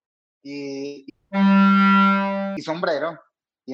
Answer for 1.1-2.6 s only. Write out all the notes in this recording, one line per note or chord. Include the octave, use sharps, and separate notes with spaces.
G3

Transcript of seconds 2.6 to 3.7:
y sombrero. Y